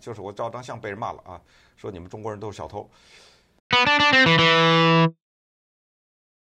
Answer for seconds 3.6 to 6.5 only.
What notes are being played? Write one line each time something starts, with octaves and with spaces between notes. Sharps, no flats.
B3
D4
D4
C4
E3
E3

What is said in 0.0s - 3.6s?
就是我照张相被人骂了啊，说你们中国人都是小偷。